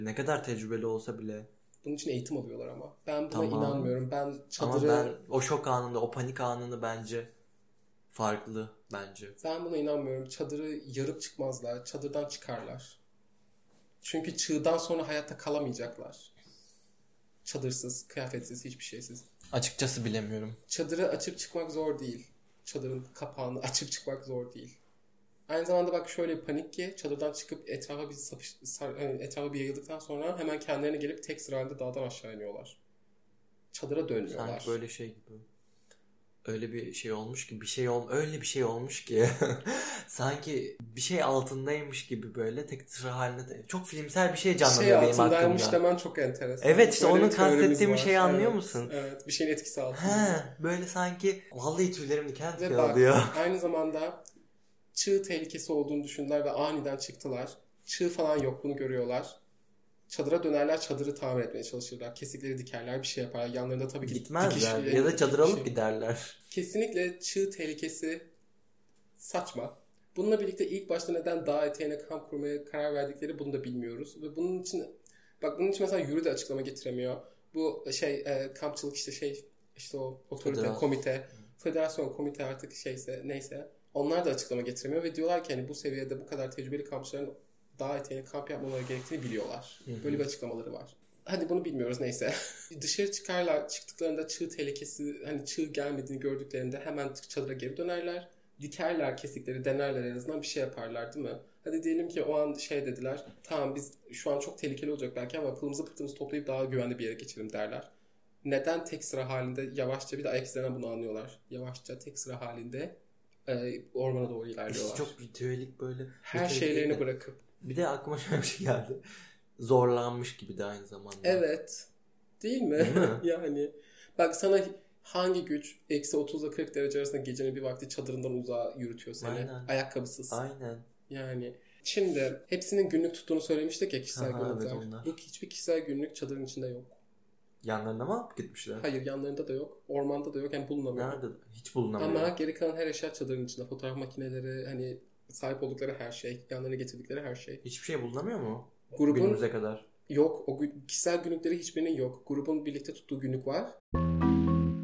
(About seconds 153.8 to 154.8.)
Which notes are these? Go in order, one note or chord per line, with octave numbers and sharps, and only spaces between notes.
E2 E3
G#3 C4 E4
E3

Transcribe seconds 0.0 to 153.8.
Ne kadar tecrübeli olsa bile. Bunun için eğitim alıyorlar ama. Ben buna Tamam. inanmıyorum. Ben Ama çadırı ben o şok anında, o panik anını bence farklı bence. Ben buna inanmıyorum. Çadırı yarıp çıkmazlar. Çadırdan çıkarlar. Çünkü çığdan sonra hayatta kalamayacaklar. Çadırsız, kıyafetsiz, hiçbir şeysiz. Açıkçası bilemiyorum. Çadırı açıp çıkmak zor değil. Çadırın kapağını açıp çıkmak zor değil. Aynı zamanda bak şöyle panik ki çadırdan çıkıp etrafa bir sapış, sar, hani etrafa bir yayıldıktan sonra hemen kendilerine gelip tek sıra halinde dağdan aşağı iniyorlar. Çadıra dönmüyorlar. Sanki böyle şey gibi. Öyle bir şey olmuş ki bir şey ol öyle bir şey olmuş ki sanki bir şey altındaymış gibi böyle tek sıra halinde de- çok filmsel bir şey şey canlanıyor benim altındaymış aklımda. demen çok enteresan. Evet, işte Böyle onun kastettiğim şeyi anlıyor Evet, musun? Evet bir şeyin etkisi altında. He, böyle sanki vallahi tüylerim diken diken oluyor. aynı zamanda çığ tehlikesi olduğunu düşündüler ve aniden çıktılar. Çığ falan yok bunu görüyorlar. Çadıra dönerler çadırı tamir etmeye çalışırlar. Kesikleri dikerler bir şey yaparlar. Yanlarında tabii ki Gitmezler ya da çadır alıp giderler. Kesinlikle çığ tehlikesi saçma. Bununla birlikte ilk başta neden dağ eteğine kamp kurmaya karar verdikleri bunu da bilmiyoruz. Ve bunun için bak bunun için mesela yürü de açıklama getiremiyor. Bu şey e, kampçılık işte şey işte o otorite, Federasyon. komite, federasyon, komite artık şeyse neyse onlar da açıklama getiremiyor ve diyorlar ki hani bu seviyede bu kadar tecrübeli kampçıların dağ eteğine kamp yapmaları gerektiğini biliyorlar. Böyle bir açıklamaları var. Hadi bunu bilmiyoruz neyse. Dışarı çıkarlar çıktıklarında çığ tehlikesi hani çığ gelmediğini gördüklerinde hemen çadıra geri dönerler. Dikerler kesikleri denerler en azından bir şey yaparlar değil mi? Hadi diyelim ki o an şey dediler tamam biz şu an çok tehlikeli olacak belki ama pılımızı pıhtımızı toplayıp daha güvenli bir yere geçelim derler. Neden tek sıra halinde yavaşça bir de ayak izlerinden bunu anlıyorlar. Yavaşça tek sıra halinde e, ormana doğru ilerliyorlar. İşte çok ritüelik böyle. Her şeylerini de- bırakıp. Bir de aklıma şöyle bir şey geldi. Zorlanmış gibi de aynı zamanda. Evet. Değil mi? Değil mi? yani bak sana hangi güç eksi 30 ile 40 derece arasında gecenin bir vakti çadırından uzağa yürütüyor seni. Aynen. Ayakkabısız. Aynen. Yani şimdi hepsinin günlük tuttuğunu söylemiştik ya kişisel günlükler. evet, onlar. Bu hiçbir kişisel günlük çadırın içinde yok. Yanlarına mı alıp gitmişler? Hayır yanlarında da yok. Ormanda da yok. Yani bulunamıyor. Nerede? Hiç bulunamıyor. Ama geri kalan her eşya çadırın içinde. Fotoğraf makineleri hani sahip oldukları her şey. Yanlarına getirdikleri her şey. Hiçbir şey bulunamıyor mu? Grubun Günümüze kadar. Yok. O kişisel günlükleri hiçbirinin yok. Grubun birlikte tuttuğu günlük var.